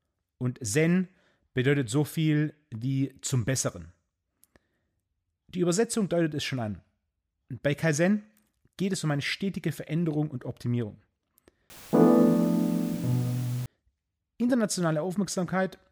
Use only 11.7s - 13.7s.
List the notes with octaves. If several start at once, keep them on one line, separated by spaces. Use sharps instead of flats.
E3 F3 A3 B3 D4
B2